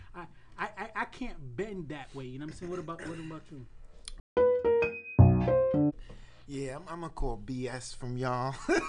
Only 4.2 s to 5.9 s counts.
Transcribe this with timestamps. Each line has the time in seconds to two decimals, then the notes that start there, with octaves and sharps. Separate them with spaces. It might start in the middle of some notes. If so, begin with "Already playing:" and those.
4.37 B4
4.65 A#4
4.82 D#7
5.19 B1
5.48 C5
5.74 D3